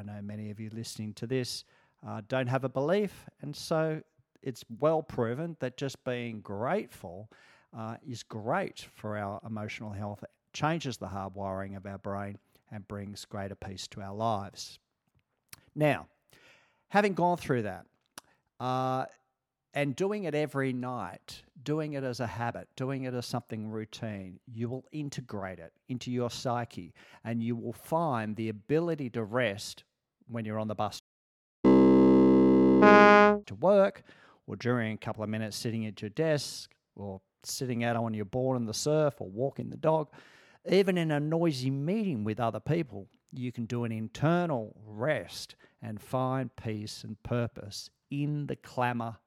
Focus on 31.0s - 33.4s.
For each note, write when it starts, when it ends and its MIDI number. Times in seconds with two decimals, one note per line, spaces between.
31.64 33.38 36
32.82 33.34 56